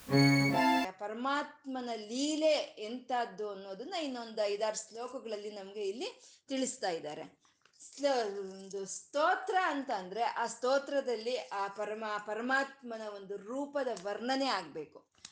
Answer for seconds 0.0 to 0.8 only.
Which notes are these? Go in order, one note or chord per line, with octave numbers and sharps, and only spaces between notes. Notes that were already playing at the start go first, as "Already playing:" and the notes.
C#3 C#7
C4 E4 F5 A5